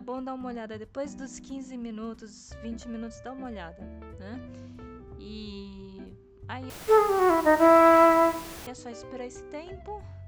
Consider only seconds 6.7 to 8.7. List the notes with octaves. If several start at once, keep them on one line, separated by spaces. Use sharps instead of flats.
A4
G#4
G4
F#4
E4
D#4
E4